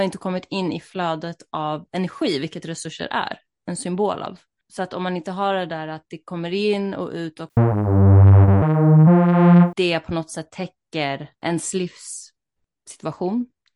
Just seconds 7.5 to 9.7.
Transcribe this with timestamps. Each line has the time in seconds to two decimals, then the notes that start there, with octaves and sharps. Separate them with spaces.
7.57 A#2
7.72 G#2
7.87 G2
8.48 G2
8.62 D#3
9.07 F3